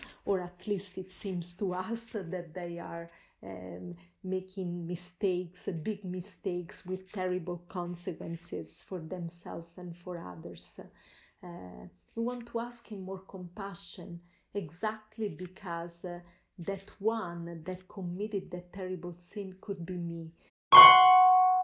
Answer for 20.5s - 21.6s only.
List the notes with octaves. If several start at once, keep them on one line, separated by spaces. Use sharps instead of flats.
F#5 C6 C#6